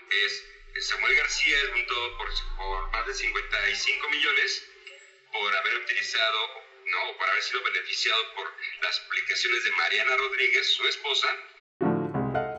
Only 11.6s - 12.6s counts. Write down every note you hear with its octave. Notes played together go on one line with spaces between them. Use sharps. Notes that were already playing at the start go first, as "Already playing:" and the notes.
A2 D3 F3 F#4
C2 G#3
A4 D#5 F5 F#5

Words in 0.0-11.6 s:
es Samuel García es multado por, por más de 55 millones por haber utilizado, no, por haber sido beneficiado por las publicaciones de Mariana Rodríguez, su esposa,